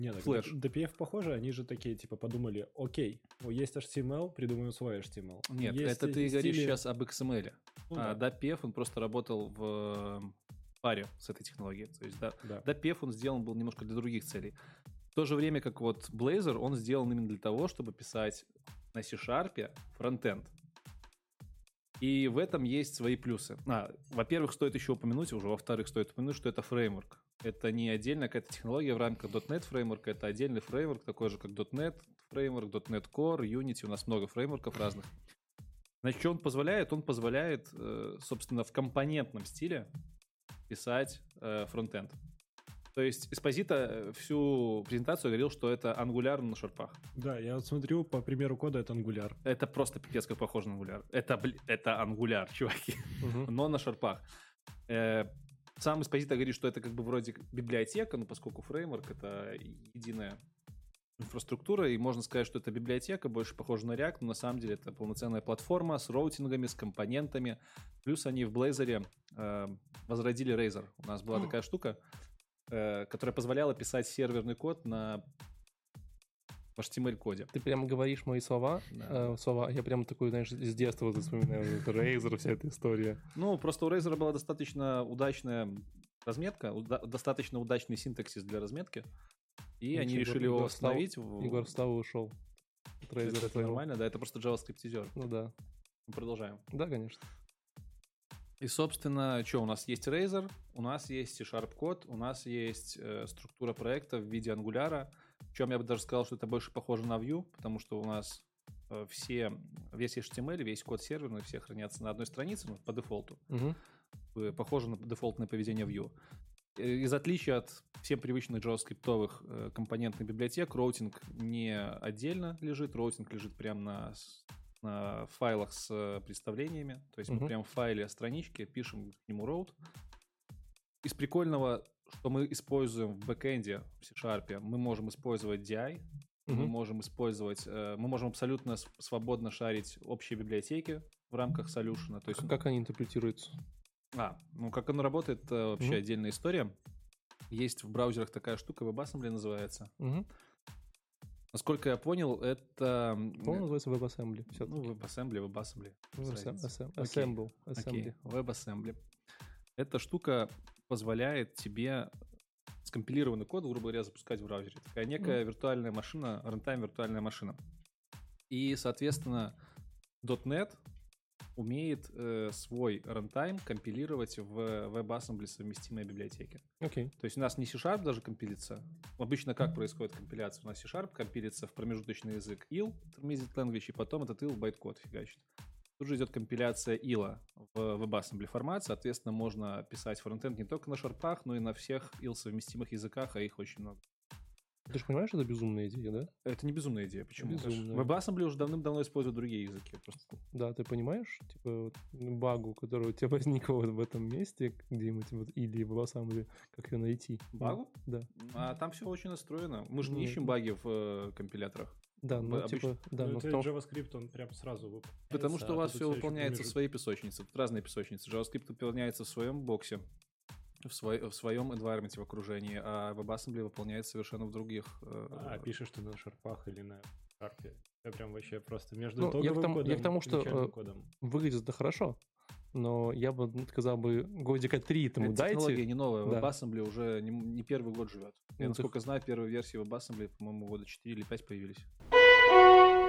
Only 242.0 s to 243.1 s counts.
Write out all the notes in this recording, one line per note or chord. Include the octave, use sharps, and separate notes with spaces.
B4
F#4